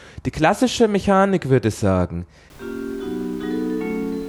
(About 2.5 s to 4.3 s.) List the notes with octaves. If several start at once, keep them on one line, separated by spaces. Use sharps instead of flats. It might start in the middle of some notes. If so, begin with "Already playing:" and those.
A#3 C#4 F4 G4
F#3 B3 D#4 F#4
F#3 B3 D#4 F#4 G#4
A4
A4
F#3 A3 C#4 F4
A4